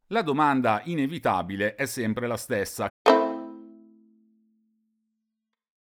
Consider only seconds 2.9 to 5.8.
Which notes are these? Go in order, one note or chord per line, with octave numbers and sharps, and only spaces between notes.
A3 C4 E4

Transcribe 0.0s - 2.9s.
La domanda inevitabile è sempre la stessa.